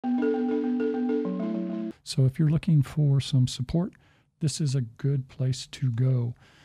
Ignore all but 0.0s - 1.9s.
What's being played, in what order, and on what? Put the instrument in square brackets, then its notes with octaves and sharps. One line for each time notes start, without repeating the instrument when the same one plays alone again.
[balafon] B3
D4 A4
B3
D4 A4
B3
D4 A4
B3
D4 A4
F#3
A3 E4
F#3
A3 E4